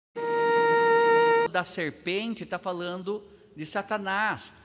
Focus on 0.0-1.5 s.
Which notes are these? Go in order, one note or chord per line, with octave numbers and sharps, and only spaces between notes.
A#4